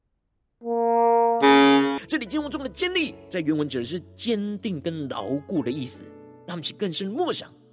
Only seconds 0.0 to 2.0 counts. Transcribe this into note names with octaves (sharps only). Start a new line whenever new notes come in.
A#3
C#3